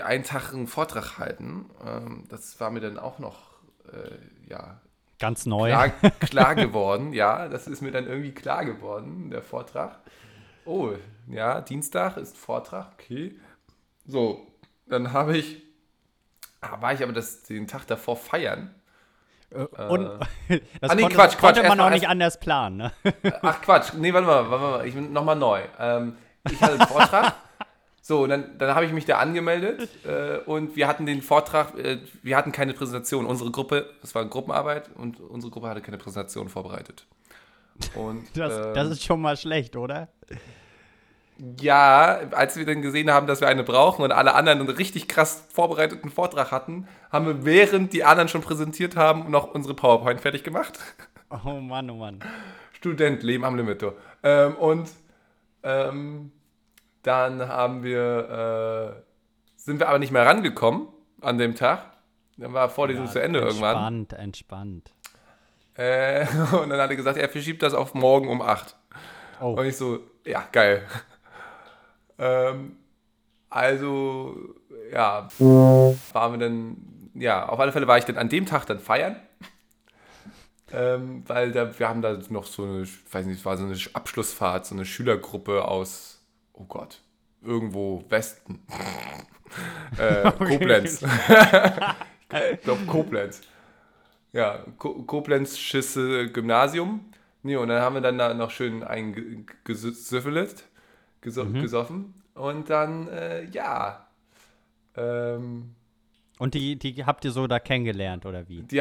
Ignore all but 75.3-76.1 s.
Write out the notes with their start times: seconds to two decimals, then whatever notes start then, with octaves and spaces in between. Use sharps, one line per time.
75.41 C3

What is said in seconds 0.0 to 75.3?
einen Tag einen Vortrag halten. Ähm, das war mir dann auch noch, äh, ja, Ganz neu. klar, klar geworden. Ja, das ist mir dann irgendwie klar geworden, der Vortrag. Oh, ja, Dienstag ist Vortrag, okay. So, dann habe ich, ah, war ich aber das, den Tag davor feiern. Äh, Und das Ah, nee, konnte, Quatsch, Quatsch. konnte man auch nicht anders planen. Ne? Ach Quatsch, nee, warte mal, warte mal, ich bin nochmal neu. Ähm, ich hatte einen Vortrag. So, und dann, dann habe ich mich da angemeldet äh, und wir hatten den Vortrag, äh, wir hatten keine Präsentation. Unsere Gruppe, das war Gruppenarbeit und unsere Gruppe hatte keine Präsentation vorbereitet. Und, Das, ähm, das ist schon mal schlecht, oder? Ja, als wir dann gesehen haben, dass wir eine brauchen und alle anderen einen richtig krass vorbereiteten Vortrag hatten, haben wir, während die anderen schon präsentiert haben, noch unsere PowerPoint fertig gemacht. Oh Mann, oh Mann. Student, Leben am Limit. Ähm, und ähm, dann haben wir, äh, sind wir aber nicht mehr rangekommen an dem Tag. Dann war Vorlesung zu Ende irgendwann. Entspannt, entspannt. Äh, und dann hat er gesagt, er verschiebt das auf morgen um 8. Oh, Und ich so, ja, geil. ähm, also, ja,